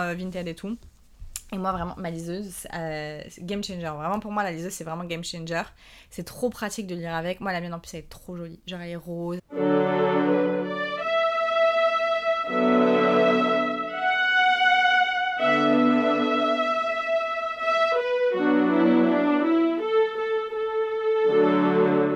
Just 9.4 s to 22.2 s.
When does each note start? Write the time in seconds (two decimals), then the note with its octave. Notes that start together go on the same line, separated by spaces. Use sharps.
9.55 D3 F#3 D4 A4
10.29 B4
10.66 D5
11.03 E5
12.49 D3 F#3 B3 E5
13.96 F#5
15.42 D3 B3 D4 E5
15.79 E5
17.62 E5
17.99 B4
18.35 F#3 B3 D4 F#4
18.72 E4
19.09 D4
19.46 E4
19.82 A4
20.18 A4
20.56 A4
21.29 D3 F#3 A3 D4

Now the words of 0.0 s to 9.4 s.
euh, Vinted et tout. Et moi, vraiment, ma liseuse, euh, game changer. Vraiment, pour moi, la liseuse, c'est vraiment game changer. C'est trop pratique de lire avec. Moi, la mienne, en plus, elle est trop jolie. Genre, elle est rose.